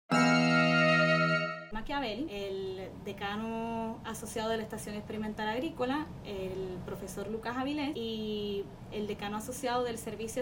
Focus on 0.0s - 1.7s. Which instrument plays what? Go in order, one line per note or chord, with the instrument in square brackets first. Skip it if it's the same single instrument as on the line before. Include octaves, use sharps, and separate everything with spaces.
[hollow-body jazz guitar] E2 [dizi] D#5 [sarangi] F5 [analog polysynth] E6 F6 C#7